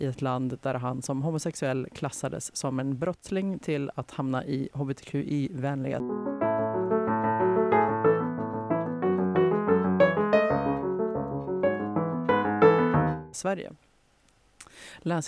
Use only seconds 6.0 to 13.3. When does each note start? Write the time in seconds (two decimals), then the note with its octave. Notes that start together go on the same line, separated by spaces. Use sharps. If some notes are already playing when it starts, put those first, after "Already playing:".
Already playing: B2
6.09 G#3
6.26 C#4
6.41 A2 E4
6.58 A2
6.74 F#3
6.91 A3
7.07 A2
7.24 A2
7.40 F#3
7.56 A3
7.72 A2 G#4
7.88 A2
8.04 E3 A4
8.20 B3
8.38 A2
8.53 A2
8.70 E3 E4
8.86 B3
9.02 F#2 F#4
9.18 F#2
9.35 E3 F#4
9.51 G#3
9.67 F#2 A4
9.84 F#2
10.00 E3 C#5
10.17 G#3
10.33 A3 D#5
10.50 C#2
10.66 C#3
10.83 F#3
10.99 A3
11.15 C#2
11.31 C#3
11.47 F#3
11.63 G#2 C#5
11.79 G#2
11.96 E3
12.12 B3
12.29 G#2 B4
12.45 G#2
12.62 E3 A4
12.78 B3
12.94 D#2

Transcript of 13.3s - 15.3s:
Sverige. Läs